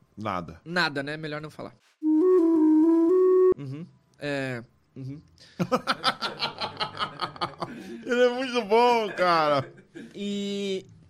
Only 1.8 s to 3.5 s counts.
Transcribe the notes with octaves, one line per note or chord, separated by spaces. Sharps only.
D#4
F#4
E4
D#4
E4
F#4